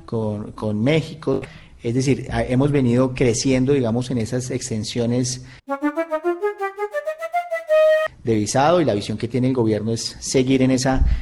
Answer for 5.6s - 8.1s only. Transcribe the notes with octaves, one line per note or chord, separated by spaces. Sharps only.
C#4
D4
E4
D#4
F4
G#4
G4
G#4
D5
D#5
E5
F5
E5
D#5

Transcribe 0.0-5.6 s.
con, con México. Es decir, hemos venido creciendo, digamos, en esas extensiones